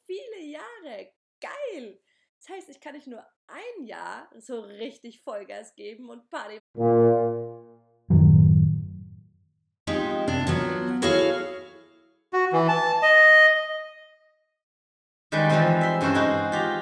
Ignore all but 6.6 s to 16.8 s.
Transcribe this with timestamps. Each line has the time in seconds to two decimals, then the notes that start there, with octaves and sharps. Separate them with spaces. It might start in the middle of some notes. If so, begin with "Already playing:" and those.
6.78 A#2
8.10 F#2 A2 D#3 F#3
9.87 F3 G#3 C4 D#4 G4
10.27 F#2 C3 D4
10.47 F3 F#3 B3
11.02 E4 F#4 G#4 A4 C#5 F5
12.33 F#4
12.53 E3
12.68 A5
13.03 D#5
15.32 D#3 G3 G#3 B4 D5
15.49 E3 F3 G3 G#3 C4 D#4
15.81 E5 C6
16.01 G2 C#3 E4 F#4 C5
16.15 G#3 D#4 F#4
16.52 F4 G4 A#5